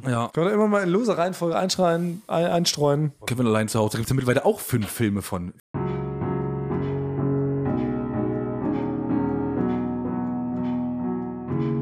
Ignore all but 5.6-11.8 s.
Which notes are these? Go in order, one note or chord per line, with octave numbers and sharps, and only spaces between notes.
C#2 C#3 F#3
C#2 C#3 F#3
F#1 F#2 C#3
F#1 F#2 C#3
B1 B2 G#3 D#4 F#4
B1 B2 G#3 D#4 F#4
E1 E2 D#3 G#3 C#4
E1 E2 D#3 G#3 C#4
E2 B2 F#3 B3
E2 B2 F#3 B3
E2 B2 F#3
E2 B2 F#3
D#2 C#3 E3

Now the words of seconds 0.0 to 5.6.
Ja. Können wir immer mal in lose Reihenfolge einschreien, ein, einstreuen. Kevin allein zu Hause. Da gibt es ja mittlerweile auch fünf Filme von.